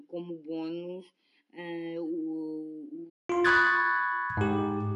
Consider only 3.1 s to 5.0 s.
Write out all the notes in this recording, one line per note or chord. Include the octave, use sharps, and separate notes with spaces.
F4 C6
B5 C#6 D#6 F#6 G#6 A6
G#2 G4